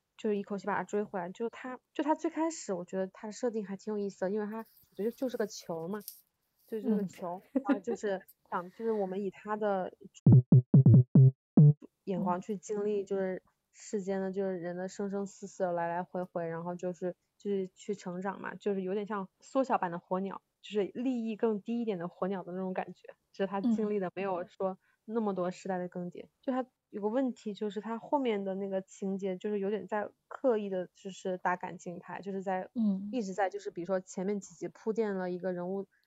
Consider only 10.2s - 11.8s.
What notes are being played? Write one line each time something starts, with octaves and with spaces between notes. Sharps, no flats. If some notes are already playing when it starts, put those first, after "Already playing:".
A2
B2
B2
C3
A2
B2
C3
D3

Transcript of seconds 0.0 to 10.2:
就是一口气把它追回来。就他就他最开始我觉得他的设定还挺有意思的，因为他我觉得就是个球嘛。就是这个球，啊、嗯，就是想，就是我们以他的